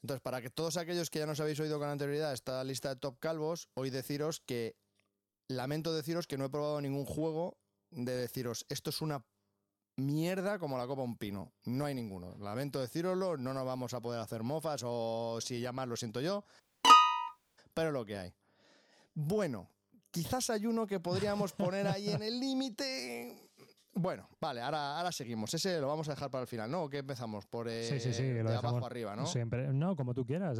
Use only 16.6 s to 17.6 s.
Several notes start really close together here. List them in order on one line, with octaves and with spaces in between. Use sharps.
B5 A#5 D#6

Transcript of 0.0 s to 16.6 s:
Entonces, para que todos aquellos que ya nos habéis oído con anterioridad esta lista de Top Calvos, hoy deciros que lamento deciros que no he probado ningún juego de deciros esto es una mierda como la copa un pino. No hay ninguno. Lamento deciroslo, no nos vamos a poder hacer mofas o si llamas lo siento yo,